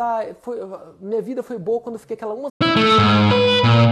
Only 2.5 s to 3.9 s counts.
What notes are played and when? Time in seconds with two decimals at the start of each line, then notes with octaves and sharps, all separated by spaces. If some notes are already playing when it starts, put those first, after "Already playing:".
2.62 E4
2.76 A3
2.98 G#2
3.31 B4
3.64 A#2